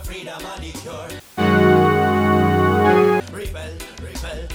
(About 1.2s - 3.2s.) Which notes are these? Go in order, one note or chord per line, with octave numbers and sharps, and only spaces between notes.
F#2 D#3 G#3 F#4 F#5
G#2 F#3 G#4 G#5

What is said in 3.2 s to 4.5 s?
Rebel, rebel,